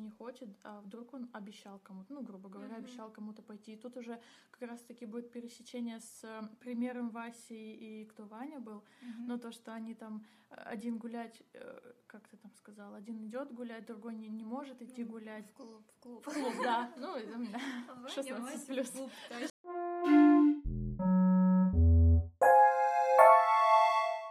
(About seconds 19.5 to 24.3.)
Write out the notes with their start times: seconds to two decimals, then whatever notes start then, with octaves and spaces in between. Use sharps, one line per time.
19.67 F4
20.05 D4 F4
20.65 E1
20.99 F#3
21.73 E2
22.42 C5 F5 G#5
23.19 E5 F5 A5 C#6